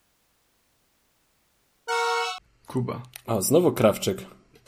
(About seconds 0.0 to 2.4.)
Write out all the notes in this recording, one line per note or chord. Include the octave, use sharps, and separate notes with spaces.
A#4 F#5 C#6 E6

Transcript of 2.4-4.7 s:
Kuba. O, znowu Krawczyk.